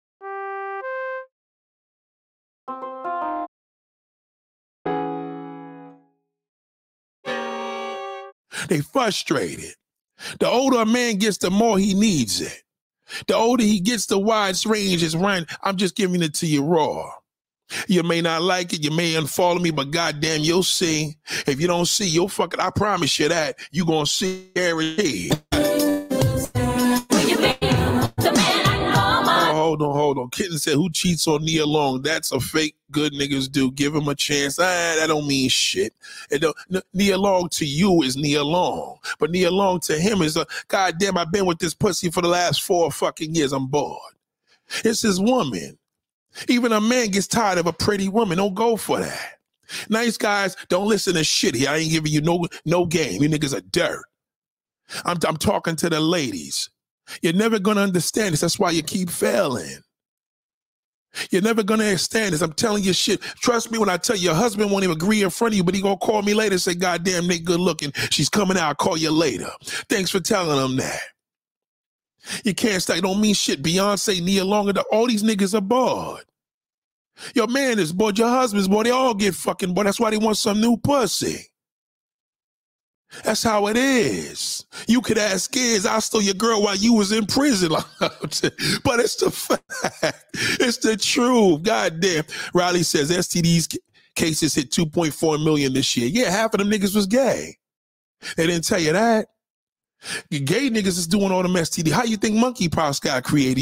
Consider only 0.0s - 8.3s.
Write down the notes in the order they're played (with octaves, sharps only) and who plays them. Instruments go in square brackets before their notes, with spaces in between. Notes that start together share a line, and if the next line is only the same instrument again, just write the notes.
[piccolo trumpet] G4
C5
[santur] C4
C5
F4
D#4
[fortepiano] E3 C#4 G#4 F#5 G#5
[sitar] G#2 A3 D#5 [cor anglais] G4 [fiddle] C#5